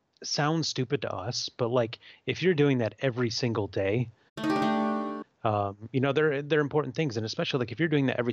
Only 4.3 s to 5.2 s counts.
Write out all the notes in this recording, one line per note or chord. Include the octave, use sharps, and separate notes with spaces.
A3
D#4
G4
D4
A3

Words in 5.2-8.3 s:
um, you know, they're they're important things, and especially like if you're doing that every